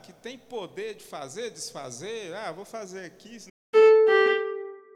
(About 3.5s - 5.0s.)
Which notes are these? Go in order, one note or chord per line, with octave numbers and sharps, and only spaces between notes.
A4
G4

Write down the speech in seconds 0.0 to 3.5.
que tem poder de fazer, desfazer, ah, vou fazer aqui, se